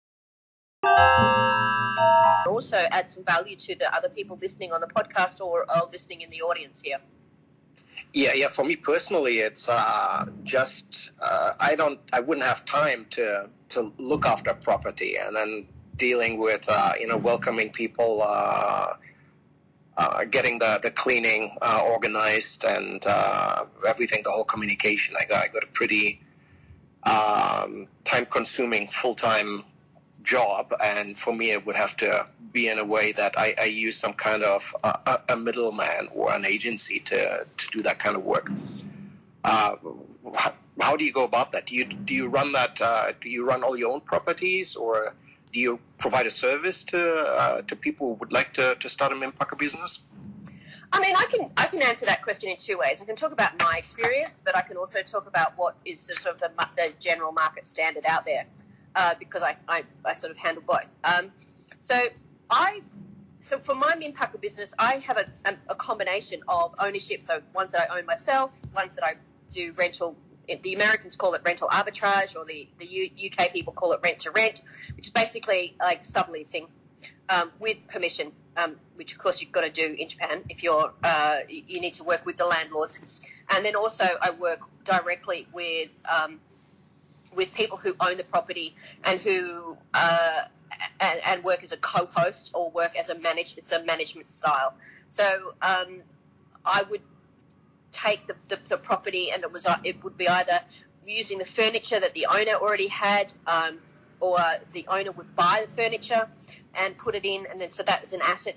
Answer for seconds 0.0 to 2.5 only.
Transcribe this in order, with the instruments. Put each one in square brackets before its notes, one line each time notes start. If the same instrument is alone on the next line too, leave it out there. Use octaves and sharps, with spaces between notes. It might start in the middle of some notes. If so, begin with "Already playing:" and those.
[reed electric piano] G4 G#5 A#5 [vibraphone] F5 G5 [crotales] D6 G6
[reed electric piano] F2 G#5 [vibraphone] C5 A#5 C6 [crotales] E6 G#6 F7
[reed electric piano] A#2 G#3
[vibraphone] B5
E5 F#5 A#5
[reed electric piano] G#5 B5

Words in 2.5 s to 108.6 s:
also add some value to the other people listening on the podcast or, listening in the audience here. Yeah, yeah. For me personally, it's uh, just uh, I don't, I wouldn't have time to to look after property, and then dealing with uh, you know welcoming people uh, uh, getting the, the cleaning uh, organized and uh, everything, the whole communication. I got, I got a pretty um, time consuming full time job. And for me, it would have to be in a way that I, I use some kind of a, a middleman or an agency to, to do that kind of work. Uh, how, do you go about that? Do you, do you run that? Uh, do you run all your own properties or do you provide a service to uh, to people who would like to, to start a Minpaku business? I mean, I can I can answer that question in two ways. I can talk about my experience, but I can also talk about what is sort of the, the general market standard out there, uh, because I, I, I, sort of handle both. Um, so I so for my Minpaku business, I have a, a, a, combination of ownership. So ones that I own myself, ones that I do rental. The Americans call it rental arbitrage, or the, the U, UK people call it rent to rent, which is basically like subleasing um, with permission, um, which of course you've got to do in Japan if you're uh, you need to work with the landlords. And then also I work directly with um, with people who own the property and who uh, and, and, work as a co-host or work as a manage. It's a management style. So um, I would take the, the, the, property and it was it would be either using the furniture that the owner already had. Um, or the owner would buy the furniture and put it in, and then so that was an asset